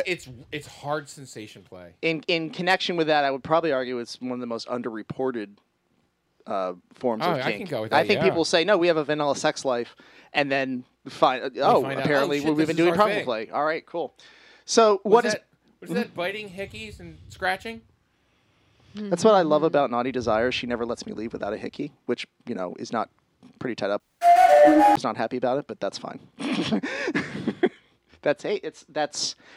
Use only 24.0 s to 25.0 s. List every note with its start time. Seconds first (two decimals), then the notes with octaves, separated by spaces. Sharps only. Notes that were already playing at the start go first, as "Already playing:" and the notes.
24.22 F5
24.36 F#5
24.49 D5
24.66 D#4
24.78 G#5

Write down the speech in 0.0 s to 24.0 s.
it's, it's it's hard sensation play. In in connection with that, I would probably argue it's one of the most underreported uh, forms Oh, of I kink. can go with I think yeah. people say no, we have a vanilla sex life, and then find oh, find out, apparently oh, shit, we've been doing our primal thing. play. All right, cool. So Was what is that, was that biting hickeys and scratching? That's what I love about Naughty Desire. She never lets me leave without a hickey, which you know is not pretty tied up.